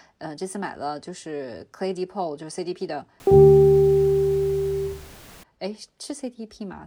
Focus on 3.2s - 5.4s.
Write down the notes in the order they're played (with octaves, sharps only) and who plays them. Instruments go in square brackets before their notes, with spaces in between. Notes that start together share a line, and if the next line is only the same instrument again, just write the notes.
[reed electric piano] D2 G4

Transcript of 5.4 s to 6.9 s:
哎，是 CDP 吗？